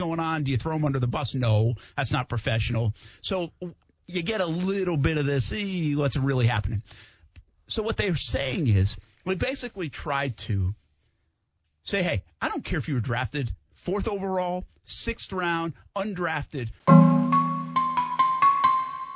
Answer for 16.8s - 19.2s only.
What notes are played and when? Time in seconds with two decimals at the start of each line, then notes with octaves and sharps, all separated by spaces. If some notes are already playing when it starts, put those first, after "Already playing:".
16.87 E3 G3 B3 C6
17.32 C#6
17.76 C6
17.97 B5
18.19 C6
18.42 C#6
18.64 C6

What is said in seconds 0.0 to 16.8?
going on, do you throw him under the bus? No, that's not professional. So you get a little bit of this, "Eh, what's really happening? So what they're saying is we basically tried to say, hey, I don't care if you were drafted fourth overall, sixth round, undrafted.